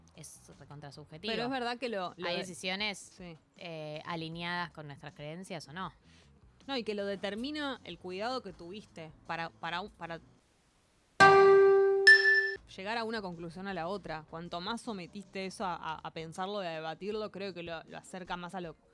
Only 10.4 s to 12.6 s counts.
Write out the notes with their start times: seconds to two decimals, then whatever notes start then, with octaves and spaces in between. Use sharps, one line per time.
11.20 G4
12.07 A6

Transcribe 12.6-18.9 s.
llegar a una conclusión a la otra. Cuanto más sometiste eso a, a- a pensarlo y a debatirlo, creo que lo, lo acerca más a lo,